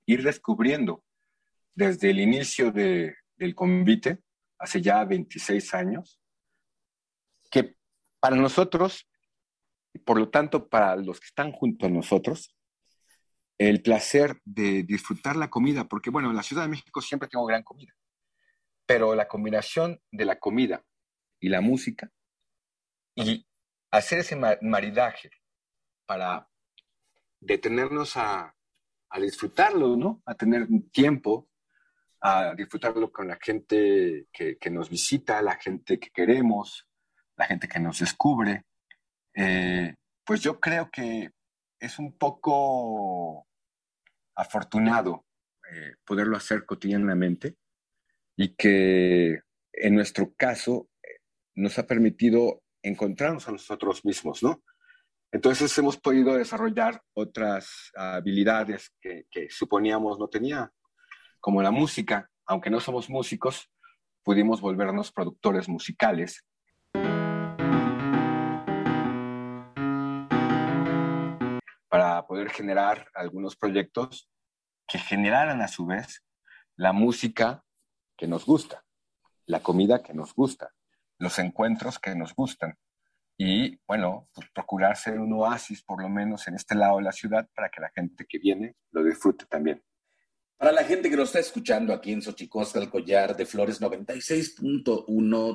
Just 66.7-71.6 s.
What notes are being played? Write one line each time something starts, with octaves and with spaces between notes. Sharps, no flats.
G3
E3 G#3
C#3 E3
B2 D#3
B2
C#3
B2 D#3
D#3 G3
B2 D#3
B2
C#3
B2 D#3
B2 D#3
C#3 E3
C#3 E3
B2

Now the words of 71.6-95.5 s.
para poder generar algunos proyectos que generaran a su vez la música que nos gusta, la comida que nos gusta, los encuentros que nos gustan y bueno, pues procurar ser un oasis por lo menos en este lado de la ciudad para que la gente que viene lo disfrute también. Para la gente que lo está escuchando aquí en Xochicosca, el collar de Flores 96.1